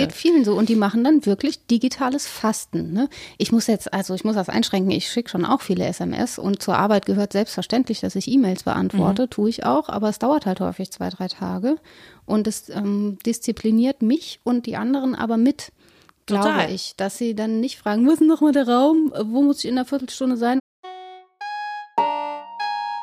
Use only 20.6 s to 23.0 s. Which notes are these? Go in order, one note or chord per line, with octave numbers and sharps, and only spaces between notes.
F#4
G#5
D4 A#5
G#5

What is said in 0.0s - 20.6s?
geht vielen so und die machen dann wirklich digitales Fasten. Ne? Ich muss jetzt, also ich muss das einschränken, ich schicke schon auch viele SMS und zur Arbeit gehört selbstverständlich, dass ich E-Mails beantworte, tue ich auch, aber es dauert halt häufig zwei, drei Tage und es ähm, diszipliniert mich und die anderen aber mit. Glaube Total. ich, dass sie dann nicht fragen, wo ist denn nochmal der Raum? Wo muss ich in einer Viertelstunde sein?